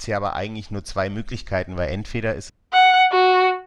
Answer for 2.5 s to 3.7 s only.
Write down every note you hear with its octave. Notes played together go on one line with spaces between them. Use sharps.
F#5
F#4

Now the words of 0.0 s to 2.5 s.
es ja aber eigentlich nur zwei Möglichkeiten, weil entweder ist